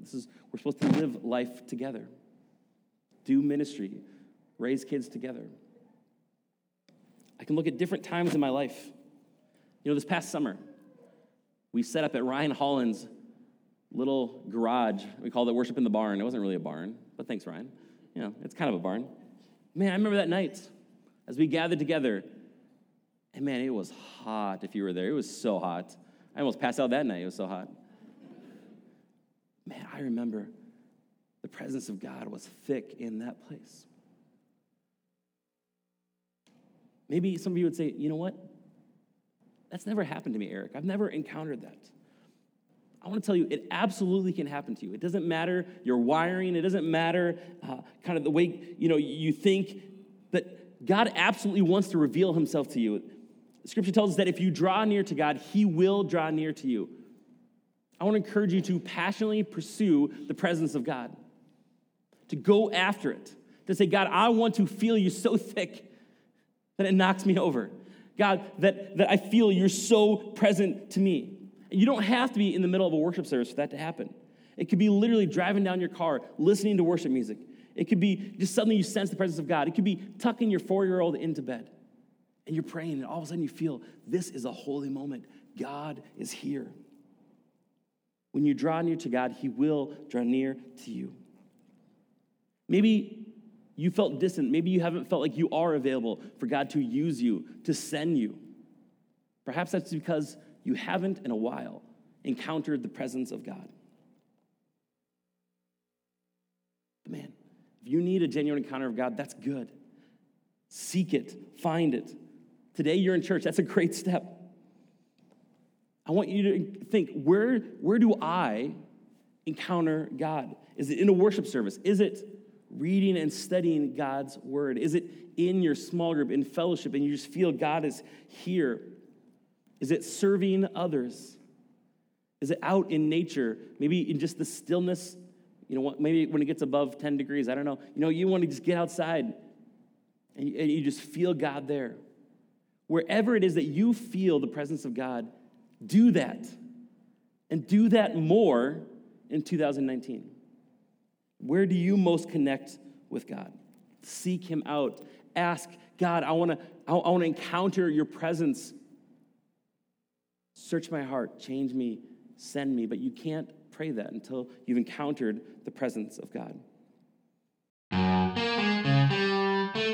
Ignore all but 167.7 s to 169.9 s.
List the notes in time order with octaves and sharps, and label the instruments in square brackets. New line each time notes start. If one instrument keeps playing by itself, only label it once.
[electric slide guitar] F#2
A#3
G#3
C#3
G3
A3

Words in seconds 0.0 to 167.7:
This is we're supposed to live life together. Do ministry, raise kids together. I can look at different times in my life. You know, this past summer, we set up at Ryan Holland's little garage. We called it Worship in the Barn. It wasn't really a barn, but thanks, Ryan. You know, it's kind of a barn. Man, I remember that night as we gathered together. And man, it was hot if you were there. It was so hot. I almost passed out that night. It was so hot. Man, I remember the presence of God was thick in that place. Maybe some of you would say, you know what? That's never happened to me, Eric. I've never encountered that. I want to tell you, it absolutely can happen to you. It doesn't matter your wiring, it doesn't matter uh, kind of the way you know you think, but God absolutely wants to reveal himself to you. Scripture tells us that if you draw near to God, he will draw near to you. I want to encourage you to passionately pursue the presence of God, to go after it, to say, God, I want to feel you so thick that it knocks me over. God, that, that I feel you're so present to me. You don't have to be in the middle of a worship service for that to happen. It could be literally driving down your car, listening to worship music. It could be just suddenly you sense the presence of God. It could be tucking your four year old into bed and you're praying, and all of a sudden you feel this is a holy moment. God is here. When you draw near to God, He will draw near to you. Maybe you felt distant. Maybe you haven't felt like you are available for God to use you, to send you. Perhaps that's because you haven't in a while encountered the presence of God. But man, if you need a genuine encounter of God, that's good. Seek it, find it. Today you're in church, that's a great step. I want you to think where, where do I encounter God? Is it in a worship service? Is it reading and studying God's word? Is it in your small group, in fellowship, and you just feel God is here? Is it serving others? Is it out in nature, maybe in just the stillness? You know, maybe when it gets above 10 degrees, I don't know. You know, you want to just get outside and you just feel God there. Wherever it is that you feel the presence of God, do that. And do that more in 2019. Where do you most connect with God? Seek Him out. Ask God, I want to I want to encounter your presence. Search my heart, change me, send me. But you can't pray that until you've encountered the presence of God.